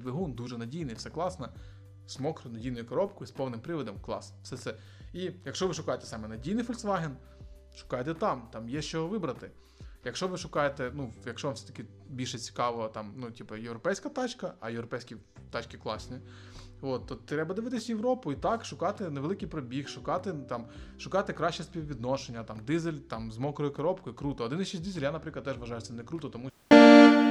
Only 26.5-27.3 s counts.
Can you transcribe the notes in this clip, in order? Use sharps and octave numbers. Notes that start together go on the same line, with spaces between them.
A#3 D4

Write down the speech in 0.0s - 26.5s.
двигун, дуже надійний, все класно. З мокрою надійною коробкою, з повним приводом, клас. Все це. І якщо ви шукаєте саме надійний Volkswagen, шукайте там, там є що вибрати. Якщо ви шукаєте, ну, якщо вам все-таки більше цікаво, там, ну, типу, європейська тачка, а європейські тачки класні, от, то треба дивитись Європу і так, шукати невеликий пробіг, шукати там, шукати краще співвідношення, там, дизель там, з мокрою коробкою, круто. 1,6 дизель, я, наприклад, теж вважаю, це не круто, тому